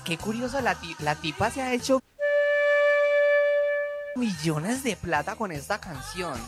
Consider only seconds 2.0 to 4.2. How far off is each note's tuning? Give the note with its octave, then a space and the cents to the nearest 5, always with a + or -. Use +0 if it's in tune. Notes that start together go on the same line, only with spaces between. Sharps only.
D5 -20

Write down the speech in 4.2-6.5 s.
millones de plata con esta canción.